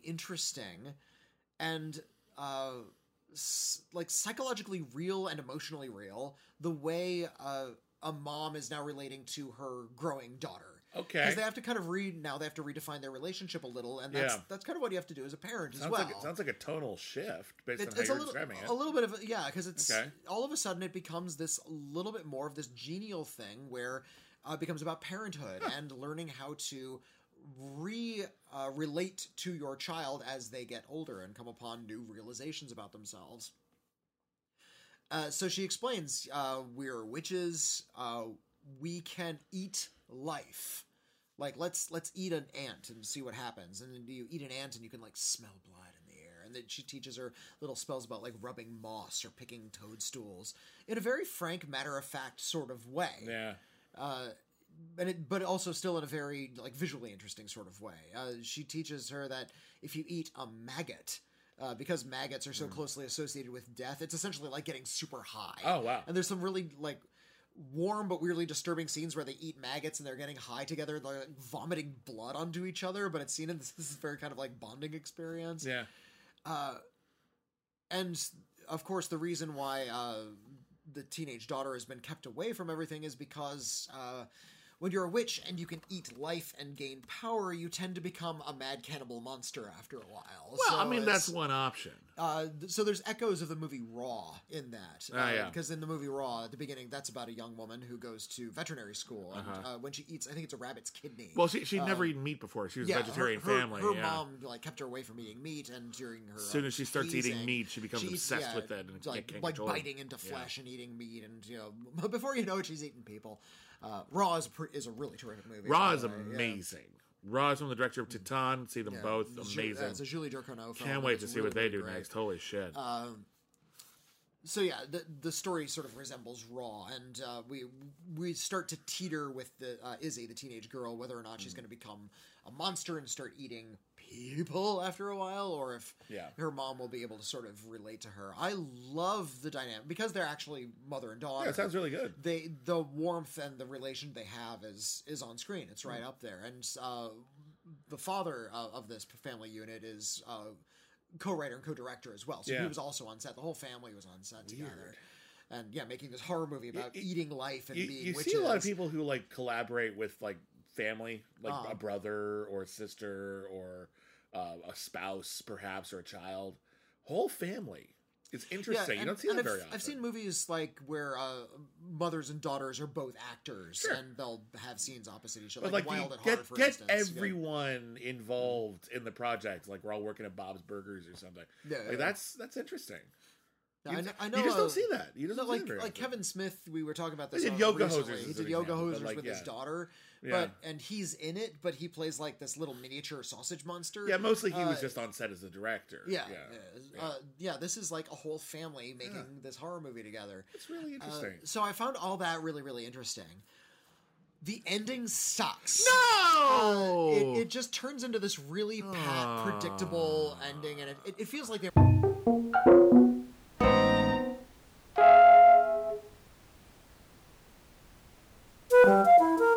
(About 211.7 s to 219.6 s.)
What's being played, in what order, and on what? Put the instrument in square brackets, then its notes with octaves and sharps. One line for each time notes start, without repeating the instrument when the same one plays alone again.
[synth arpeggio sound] D2 G2 B2 D#4 A5 D#7
G4
A#3
F#5 G5 F6
C4 F4 A#4 C5 C#5
B3 F#4
[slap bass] A1 G#3 [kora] B3 C4 [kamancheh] D#4 A#5
[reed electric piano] G#4 E5 [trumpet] F5
[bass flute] B4
G3
F5
E4
A#4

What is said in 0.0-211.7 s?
interesting and uh s- like psychologically real and emotionally real the way uh, a mom is now relating to her growing daughter. Okay. Because they have to kind of read now they have to redefine their relationship a little, and that's Yeah. that's kind of what you have to do as a parent as well. like it sounds like a tonal shift based It- on how it's a you're little, describing it. a little bit of a- yeah, because it's Okay. all of a sudden it becomes this little bit more of this genial thing where uh, it becomes about parenthood and learning how to re uh, relate to your child as they get older and come upon new realizations about themselves. Uh, so she explains, uh, we're witches. Uh, we can eat life. Like let's let's eat an ant and see what happens. And then you eat an ant and you can like smell blood in the air. And then she teaches her little spells about like rubbing moss or picking toadstools in a very frank, matter of fact sort of way yeah. but it, but also still in a very like visually interesting sort of way. Uh, she teaches her that if you eat a maggot, uh, because maggots are so closely associated with death, it's essentially like getting super high. Oh, wow. And there's some really like warm but weirdly disturbing scenes where they eat maggots and they're getting high together. and They're like, vomiting blood onto each other, but it's seen in this, this is very kind of like bonding experience. Yeah. And of course, the reason why uh, the teenage daughter has been kept away from everything is because uh, when you're a witch and you can eat life and gain power, you tend to become a mad cannibal monster after a while. Well, I mean that's one option. uh, so there's echoes of the movie Raw in that. Ah, yeah. Because in the movie Raw, at the beginning, that's about a young woman who goes to veterinary school, and uh, when she eats, I think it's a rabbit's kidney. Uh-huh. Well, she she'd never eaten meat before. She was a vegetarian her, her- family. Her yeah. mom like kept her away from eating meat, and during her As soon uh, as she starts eating meat, she becomes eats- obsessed with it and like like biting into Yeah. flesh and eating meat, and you know before you know it, she's eating people. Uh, Raw is a, pre- is a really terrific movie. Raw is way, yeah. amazing. Raw is from the director of Titane. See them Yeah. both. Amazing. It's a Julia Ducournau film. Can't wait to see really, what they really do great. next. Holy shit. so yeah, the the story sort of resembles Raw, and uh, we we start to teeter with the uh, Izzy, the teenage girl, whether or not Mm. she's going to become a monster and start eating people after a while, or if Yeah. her mom will be able to sort of relate to her. I love the dynamic because they're actually mother and daughter. yeah, it sounds really good. they the warmth and the relation they have is is on screen. It's Mm. right up there, and uh, the father uh, of this family unit is. Uh, co-writer and co-director as well so Yeah. he was also on set the whole family was on set together and yeah making this horror movie about eating life and You, being you witches see a lot of people who like collaborate with like family, like Uh. a brother or a sister or uh, a spouse, perhaps, or a child. Whole family. It's interesting. you and- don't see that I've, very often. I've seen movies like where uh, mothers and daughters are both actors, Sure. and they'll have scenes opposite each other, But like, like, Wild you at get Heart, for get instance. Yeah. everyone involved in the project. Like we're all working at Bob's Burgers or something. Yeah, like yeah. that's that's interesting. Yeah, I, You- know, I know. you just uh, don't see that. You just no, like it like. Kevin Smith. We were talking about this. He did Yoga recently. Hosers He did yoga example, hosers like, with his yeah. daughter, Yeah. but and he's in it, but he plays like this little miniature sausage monster. Yeah, mostly he was Uh, just on set as the director. Yeah, yeah. yeah. Uh, yeah. This is like a whole family making this horror movie together. It's really Uh, interesting. so I found all that really, really interesting. The ending sucks. no, It, it just turns into this really pat, predictable ending, and it, it, it feels like they